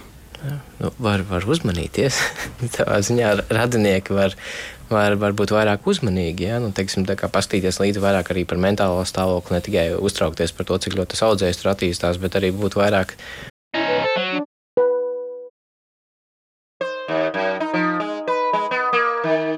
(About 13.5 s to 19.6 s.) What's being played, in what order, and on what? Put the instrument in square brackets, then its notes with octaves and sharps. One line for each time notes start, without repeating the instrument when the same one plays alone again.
[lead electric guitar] C#4 D#4 [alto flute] E4
[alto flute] B4
[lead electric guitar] A4 [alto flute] C5
[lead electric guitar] F#3
[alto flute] D4
[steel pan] B4
[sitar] C5
D#2
F#2
D#4
F3
G#3
B4
G#3
B3
A#3
D#3